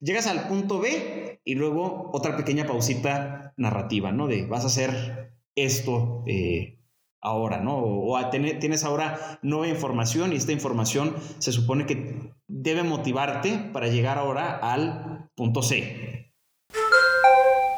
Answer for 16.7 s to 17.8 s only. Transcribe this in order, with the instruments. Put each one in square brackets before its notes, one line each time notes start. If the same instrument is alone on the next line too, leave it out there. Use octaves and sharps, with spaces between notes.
[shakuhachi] A4
[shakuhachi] C5 [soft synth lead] F6
[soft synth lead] G5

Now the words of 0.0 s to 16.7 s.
Llegas al punto B y luego otra pequeña pausita narrativa, ¿no? De vas a hacer esto. Eh, ahora, ¿no? O, tienes ahora nueva información y esta información se supone que debe motivarte para llegar ahora al punto C.